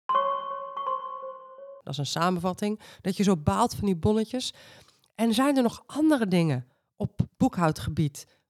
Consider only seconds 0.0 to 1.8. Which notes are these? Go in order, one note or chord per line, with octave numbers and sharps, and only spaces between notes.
C6
C#5 C#6
C#5
C#6
C5 C6
C5
C#5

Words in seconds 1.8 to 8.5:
Dat is een samenvatting. Dat je zo baalt van die bonnetjes. En zijn er nog andere dingen op boekhoudgebied